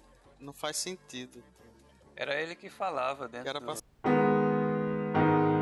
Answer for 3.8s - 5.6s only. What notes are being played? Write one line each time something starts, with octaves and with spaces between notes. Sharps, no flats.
D#3 G#3 B3
G#2 D#3 G#3 B3 D#4